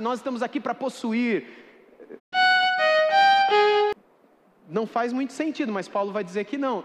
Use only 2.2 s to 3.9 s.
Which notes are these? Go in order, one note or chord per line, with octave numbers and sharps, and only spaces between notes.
F#5
D#5
G5
G#4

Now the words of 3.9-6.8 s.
não faz muito sentido, mas Paulo vai dizer que não.